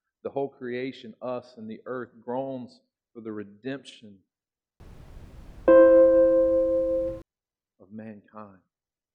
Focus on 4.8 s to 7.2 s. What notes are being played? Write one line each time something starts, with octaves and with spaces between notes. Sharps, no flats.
E4 C5